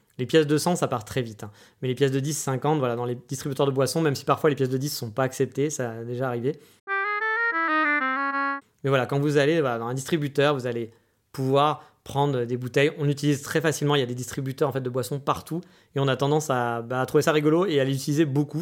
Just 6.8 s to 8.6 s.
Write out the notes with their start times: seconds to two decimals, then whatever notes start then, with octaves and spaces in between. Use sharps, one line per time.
6.89 G4
7.05 G#4
7.21 A4
7.37 A#4
7.53 E4
7.68 D#4
7.84 D4
8.00 C4
8.17 C#4
8.32 C#4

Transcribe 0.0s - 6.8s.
Les pièces de 100, ça part très vite. hein. Mais les pièces de 10, 50, voilà, dans les distributeurs de boissons, même si parfois les pièces de 10 sont pas acceptées, ça a déjà arrivé.